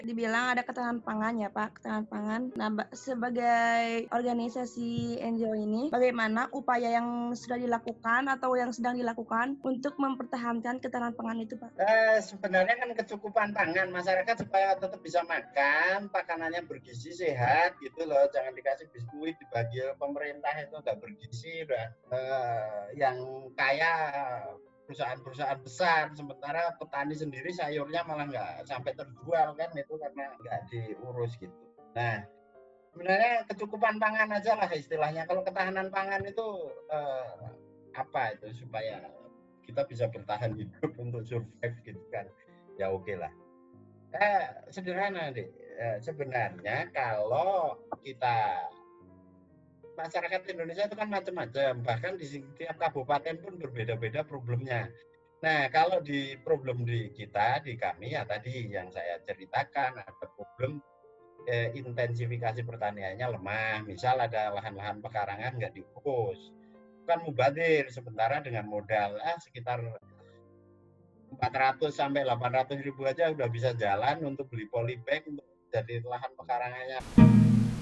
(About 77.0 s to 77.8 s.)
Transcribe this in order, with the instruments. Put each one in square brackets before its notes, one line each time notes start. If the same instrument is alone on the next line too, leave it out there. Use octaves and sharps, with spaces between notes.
[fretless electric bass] A#2 D#3 G#3 A#3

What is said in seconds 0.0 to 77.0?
dibilang ada ketahanan pangan ya Pak, ketahanan pangan. Nah, sebagai organisasi NGO ini, bagaimana upaya yang sudah dilakukan atau yang sedang dilakukan untuk mempertahankan ketahanan pangan itu Pak? Eh, sebenarnya kan kecukupan pangan masyarakat supaya tetap bisa makan, makanannya bergizi sehat gitu loh. Jangan dikasih biskuit dibagi pemerintah itu nggak bergizi udah eh, yang kaya perusahaan-perusahaan besar. Sementara petani sendiri sayurnya malah nggak sampai terjual kan itu karena nggak diurus gitu. Nah sebenarnya kecukupan pangan aja lah istilahnya. Kalau ketahanan pangan itu eh, apa itu supaya kita bisa bertahan hidup untuk survive gitu kan? Ya oke okay lah. Eh, sederhana deh eh, sebenarnya kalau kita masyarakat Indonesia itu kan macam-macam, bahkan di setiap kabupaten pun berbeda-beda problemnya. Nah, kalau di problem di kita, di kami ya tadi yang saya ceritakan ada problem eh, intensifikasi pertaniannya lemah. Misal ada lahan-lahan pekarangan nggak diurus, bukan mubadir. Sementara dengan modal ah, sekitar 400 sampai 800 ribu aja udah bisa jalan untuk beli polybag untuk jadi lahan pekarangannya